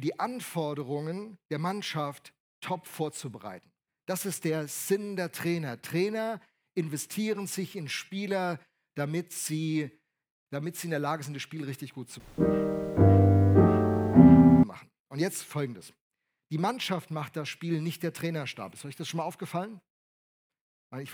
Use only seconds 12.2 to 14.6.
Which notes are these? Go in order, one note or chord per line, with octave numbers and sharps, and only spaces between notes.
D#3 G3 D#4
G2 D#3 G3 B3 E4
F#3 A3 D#4 G4
E2 C3 E3 G3